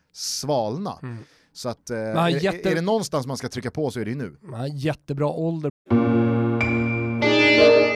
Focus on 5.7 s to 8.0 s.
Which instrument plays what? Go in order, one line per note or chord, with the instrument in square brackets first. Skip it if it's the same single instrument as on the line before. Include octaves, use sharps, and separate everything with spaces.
[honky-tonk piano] A#2 [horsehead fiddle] C#4
[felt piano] D7
[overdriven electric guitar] D4 [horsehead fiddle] D#4 G#4
[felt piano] A#4 D5 D#5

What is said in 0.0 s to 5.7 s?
svalna. Så att, eh, jätte- är det någonstans man ska trycka på så är det ju nu. Han har jättebra ålder